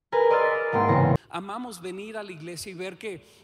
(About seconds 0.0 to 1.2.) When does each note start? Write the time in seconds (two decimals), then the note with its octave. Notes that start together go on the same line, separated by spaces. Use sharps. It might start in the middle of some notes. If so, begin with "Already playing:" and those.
0.12 G#4 A#4 B4
0.30 D5 D#5 C6 E6 F6 A6
0.45 B6
0.72 C2 G#2 A#3 G5 C6
0.88 E2 A2 C#3 B3 A#6 C#7